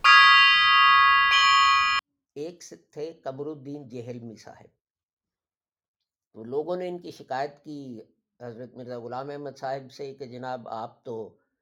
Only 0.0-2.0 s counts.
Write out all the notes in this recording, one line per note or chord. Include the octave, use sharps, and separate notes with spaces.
C#6 D#6 F6 G#6 B6 D7
C#6 D7 F#7 G7